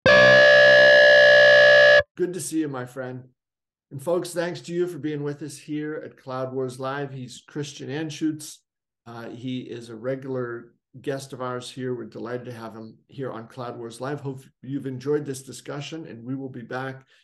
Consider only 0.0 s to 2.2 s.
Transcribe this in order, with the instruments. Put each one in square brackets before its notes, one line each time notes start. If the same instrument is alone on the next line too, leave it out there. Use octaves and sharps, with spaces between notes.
[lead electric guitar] C5 D5